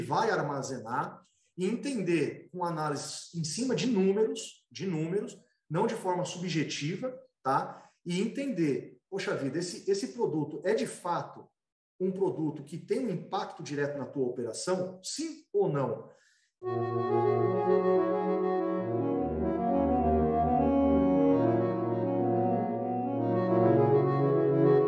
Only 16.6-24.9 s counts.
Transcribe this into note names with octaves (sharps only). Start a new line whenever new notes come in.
A#2 F#4
F#4
A#2
F#4
A#2 G#4
A#2 F#4
F#3 F#4
G#4
F#3
F#4
F#3 F#4
F#3 E4
G#4
F#3
F#4
F#3 F#4
F#3 E4
A#2
D#3 C#4
B3
D#2
F#3
E4
F#3 A#3
C#4
D#2
B3
D#2 A#3
D#3 A#3
A#3
D#2
B3
D#2 C#4
D#2
F#3
D#3
A#2 D#4
F#3 E4
F#4
A#2
F#3 D#4
A#2 C#4
B3
F#3
B3
A#2 A#3
G#3
A#2 A#3
B3
A#2
A#2 C#4
F#3 D#4
F#4
A#2 E4
C#3 E4
C#3 G#4
F#4
C#3
F#4
E3 E4
C#3 E4
E4
E3
F#4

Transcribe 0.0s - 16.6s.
vai armazenar, e entender com análise em cima de números, de números, não de forma subjetiva, tá? E entender, poxa vida, esse, esse produto é de fato um produto que tem um impacto direto na tua operação? Sim ou não?